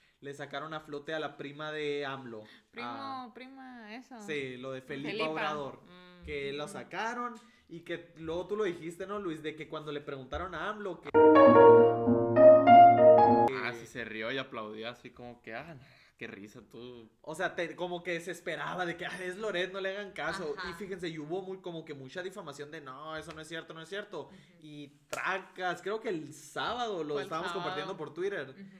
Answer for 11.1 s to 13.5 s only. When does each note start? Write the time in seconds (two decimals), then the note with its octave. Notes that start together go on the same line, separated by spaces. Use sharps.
11.14 D#4 A#4
11.35 C#5
11.46 A#2
11.55 A#4
11.76 A#3
12.06 A#2
12.36 C#4 D#5
12.67 A#2 F5
12.97 A#3 D#5
13.18 G#5
13.27 A#2